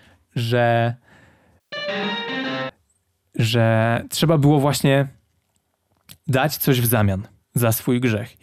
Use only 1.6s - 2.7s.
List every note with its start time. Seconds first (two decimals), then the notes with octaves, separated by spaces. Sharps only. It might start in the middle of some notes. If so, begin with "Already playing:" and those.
1.73 D5
1.89 G3 G#3
2.03 A#4
2.29 C4
2.45 C5 E5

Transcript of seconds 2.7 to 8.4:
że trzeba było właśnie dać coś w zamian za swój grzech.